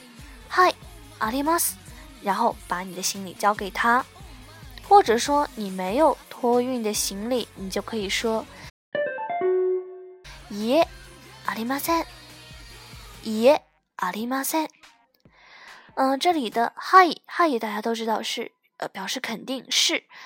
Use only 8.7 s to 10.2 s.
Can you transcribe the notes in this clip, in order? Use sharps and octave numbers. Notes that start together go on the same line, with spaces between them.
D5
C5
A5
F5
F#4